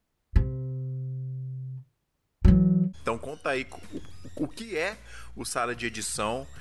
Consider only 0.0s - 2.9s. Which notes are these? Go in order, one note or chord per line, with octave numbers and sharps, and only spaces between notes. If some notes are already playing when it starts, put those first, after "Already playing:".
C3
E3 F#3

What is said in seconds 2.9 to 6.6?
Então conta aí o, o que é o sala de edição